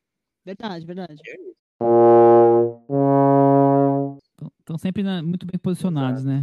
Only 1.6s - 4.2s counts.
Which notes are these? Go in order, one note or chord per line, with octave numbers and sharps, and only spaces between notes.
A#2
C#3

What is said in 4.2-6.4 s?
Estão sempre na- muito bem posicionados, né?